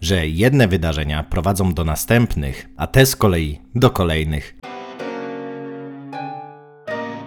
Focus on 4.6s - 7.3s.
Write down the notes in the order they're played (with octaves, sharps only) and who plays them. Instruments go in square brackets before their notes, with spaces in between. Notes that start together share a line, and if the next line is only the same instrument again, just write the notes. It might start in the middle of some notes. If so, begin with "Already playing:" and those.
[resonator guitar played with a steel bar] B3 [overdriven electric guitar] C4 E4 [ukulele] G4 F5 F#5
[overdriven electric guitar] C#3 [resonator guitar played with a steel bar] F#3 A#3 D4 [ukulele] C5
[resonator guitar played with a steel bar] D3 [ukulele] G5 G#5
[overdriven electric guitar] A2 C#3 [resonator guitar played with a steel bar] A#3 D#5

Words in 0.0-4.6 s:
że jedne wydarzenia prowadzą do następnych, a te z kolei do kolejnych,